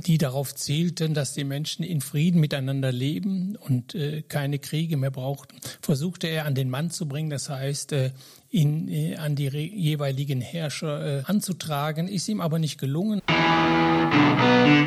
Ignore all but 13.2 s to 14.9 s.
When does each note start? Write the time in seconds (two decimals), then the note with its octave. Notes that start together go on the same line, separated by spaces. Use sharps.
13.29 D#2 E3
14.13 B1 D3
14.38 B1 B3
14.65 D3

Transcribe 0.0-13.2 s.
die darauf zielten, dass die Menschen in Frieden miteinander leben und äh, keine Kriege mehr brauchten, versuchte er an den Mann zu bringen. Das heißt, äh, ihn äh, an die jeweiligen Herrscher äh, anzutragen. Ist ihm aber nicht gelungen.